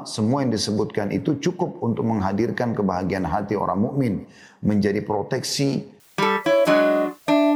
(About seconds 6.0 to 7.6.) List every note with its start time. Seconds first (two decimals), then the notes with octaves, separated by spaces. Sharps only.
6.18 G3 A4
6.46 E4 C#5
6.67 F#3 G#3 D4 D#5
7.28 D4 E5